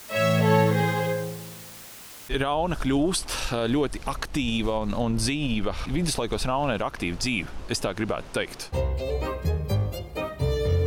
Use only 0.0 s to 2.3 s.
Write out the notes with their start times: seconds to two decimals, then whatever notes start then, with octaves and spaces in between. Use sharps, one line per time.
0.13 A2 E3 C#5 E5
0.44 A4 C#5
0.75 G#4 C5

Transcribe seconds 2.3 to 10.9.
Rauna kļūst ļoti aktīva un, un dzīva. Viduslaikos Rauna ir aktīva dzīve, es tā gribētu teikt.